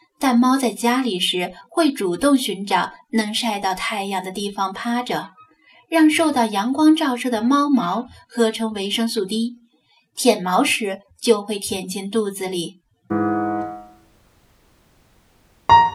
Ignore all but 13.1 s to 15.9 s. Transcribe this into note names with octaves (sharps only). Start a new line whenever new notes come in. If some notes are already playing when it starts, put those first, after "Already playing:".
Already playing: G#2 E3
A#5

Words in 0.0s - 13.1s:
但猫在家里时会主动寻找能晒到太阳的地方趴着，让受到阳光照射的猫毛合成维生素 D，舔毛时就会舔进肚子里，